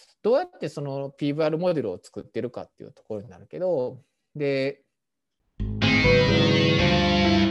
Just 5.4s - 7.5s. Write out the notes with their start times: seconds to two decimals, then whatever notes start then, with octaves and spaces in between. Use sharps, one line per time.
5.60 G#1
5.82 A2 D#3 C4 G#4
6.04 G#1 C#3 F#3 B3 B4
6.28 E2 G#2 C3
6.79 D2 G2 F3
7.25 E4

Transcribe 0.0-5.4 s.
どうやってその PVR モデルを作ってるかっていうところになるけど で